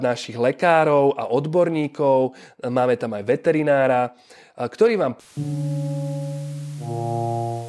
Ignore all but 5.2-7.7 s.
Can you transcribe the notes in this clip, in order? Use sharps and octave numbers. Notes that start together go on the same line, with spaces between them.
D3 C#4
A#2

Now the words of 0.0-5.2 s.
našich lekárov a odborníkov, máme tam aj veterinára, ktorí vám